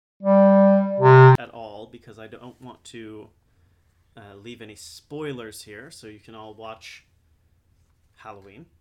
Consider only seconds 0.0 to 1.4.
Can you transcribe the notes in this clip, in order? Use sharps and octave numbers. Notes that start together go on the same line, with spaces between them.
G3
C3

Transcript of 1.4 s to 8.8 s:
at all because I don't want to uh, leave any spoilers here. So you can all watch Halloween